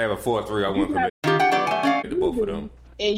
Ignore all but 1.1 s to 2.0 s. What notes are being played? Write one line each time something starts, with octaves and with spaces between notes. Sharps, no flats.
D#3 F4 G4
F#5 G5
F#3 B3 G4 D5
A3 G#5
C#4 D5 F5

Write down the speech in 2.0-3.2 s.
commit to both of them. and